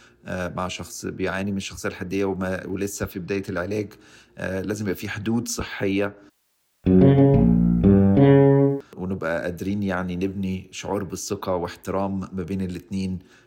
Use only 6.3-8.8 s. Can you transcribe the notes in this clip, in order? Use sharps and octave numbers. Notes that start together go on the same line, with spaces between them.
F#2
C#3
C#3
A#1
G2
C#3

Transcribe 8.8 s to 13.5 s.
ونبقى قادرين يعني نبني شعور بالثقة واحترام ما بين الاتنين.